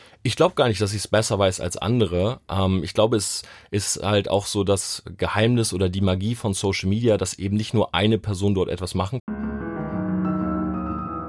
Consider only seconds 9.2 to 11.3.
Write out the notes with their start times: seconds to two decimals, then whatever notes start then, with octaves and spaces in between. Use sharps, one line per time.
9.28 C#2
9.43 C#2
9.60 E3
9.76 D#3
9.92 F#2
10.09 F#2
10.25 D#3 E6
10.41 D#2
10.57 D#2
10.74 D#2 D#6
10.86 D#2 E6
10.98 D#6
11.06 E3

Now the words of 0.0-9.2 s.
Ich glaube gar nicht, dass ich es besser weiß als andere. Ähm, ich glaube, es ist halt auch so das Geheimnis oder die Magie von Social Media, dass eben nicht nur eine Person dort etwas machen